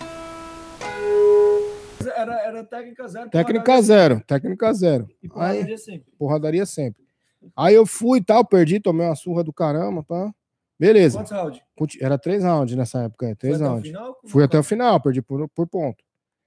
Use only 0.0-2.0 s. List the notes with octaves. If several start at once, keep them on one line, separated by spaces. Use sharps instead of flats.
E4
G#3 G#4 B4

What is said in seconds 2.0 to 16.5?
ze- Era, era técnica zero. Técnica zero, técnica zero. sempre. E Aí, porradaria sempre. porradaria sempre. Aí eu fui e tal, perdi, tomei uma surra do caramba, pá. Beleza. Quantos rounds? Era três rounds nessa época, é, três rounds. Fui até o final, perdi por, por ponto.